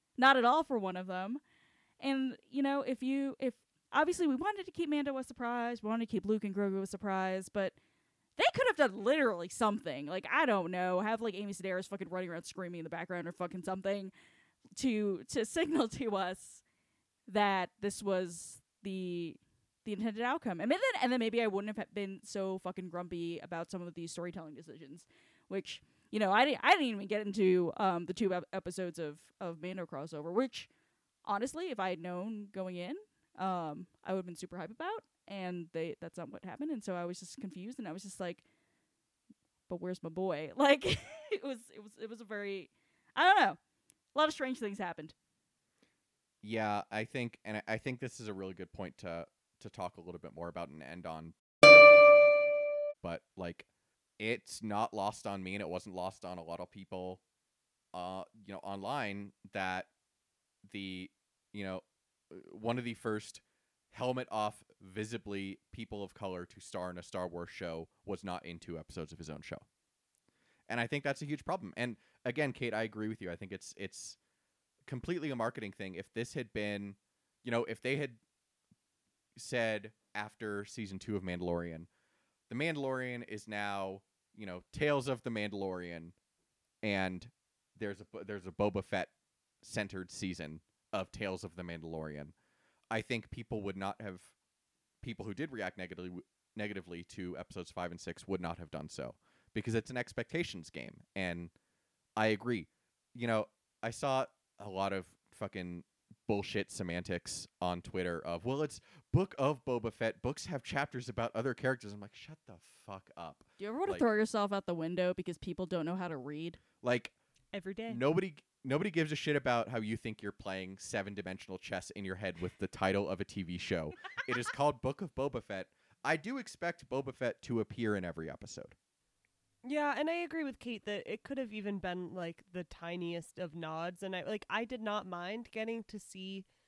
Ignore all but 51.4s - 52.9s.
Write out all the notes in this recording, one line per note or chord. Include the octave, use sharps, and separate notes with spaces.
D5